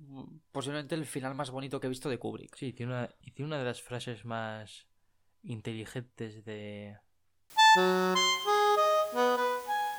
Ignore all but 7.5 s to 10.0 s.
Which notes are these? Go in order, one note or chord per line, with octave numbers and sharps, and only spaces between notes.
A5
F#3
C6
G#4
D#5
B3
B4
G#5